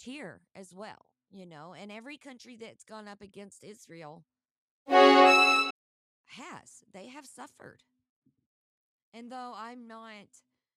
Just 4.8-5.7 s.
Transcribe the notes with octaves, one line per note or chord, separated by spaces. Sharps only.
C#4 F#4 G#4 C#5
E6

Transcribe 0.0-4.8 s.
here as well, you know, and every country that's gone up against Israel